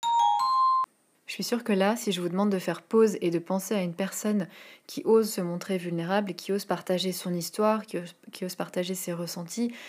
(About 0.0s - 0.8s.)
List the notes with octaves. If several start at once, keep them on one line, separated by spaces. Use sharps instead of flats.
A#5
G#5
C6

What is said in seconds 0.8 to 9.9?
Je suis sûre que là, si je vous demande de faire pause et de penser à une personne qui ose se montrer vulnérable, qui ose partager son histoire, qui ose, partager ses ressentis,